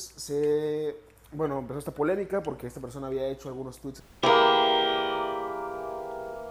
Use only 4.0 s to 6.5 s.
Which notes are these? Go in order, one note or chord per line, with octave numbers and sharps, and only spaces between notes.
E3 A#3 G4 G#4 A#4 D5 E5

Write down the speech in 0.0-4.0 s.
se, bueno, empezó esta polémica porque esta persona había hecho algunos tweets